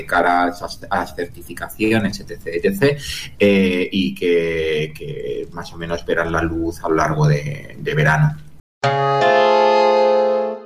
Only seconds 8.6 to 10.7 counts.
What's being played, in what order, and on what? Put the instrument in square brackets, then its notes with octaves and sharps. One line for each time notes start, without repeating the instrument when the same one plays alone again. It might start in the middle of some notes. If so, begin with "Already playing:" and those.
[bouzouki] C#3 [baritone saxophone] G#4
[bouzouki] A3 F4 [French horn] C5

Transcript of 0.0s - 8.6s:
cara a las, certificaciones etc etc y que, más o menos verán la luz a lo largo de verano